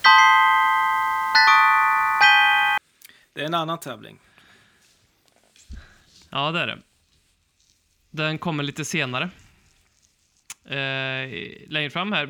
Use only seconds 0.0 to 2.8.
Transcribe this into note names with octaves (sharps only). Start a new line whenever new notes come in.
A5 C6 D#6 G6 B6 G7
C7
A5 F#6 A6 B6
C#6 D#6 D7
G#5 G6 B6 D#7 G7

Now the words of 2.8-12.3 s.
Det är en annan tävling. Ja, det är det. Den kommer lite senare. Eh, längre fram här.